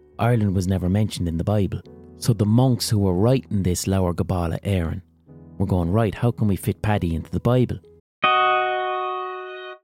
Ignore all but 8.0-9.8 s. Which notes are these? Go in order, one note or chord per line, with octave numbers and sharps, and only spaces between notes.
F#4 D#5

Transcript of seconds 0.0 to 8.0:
Ireland was never mentioned in the Bible. So the monks who were writing this Leabhar Gabála Éireann were going, right, how can we fit Paddy into the Bible?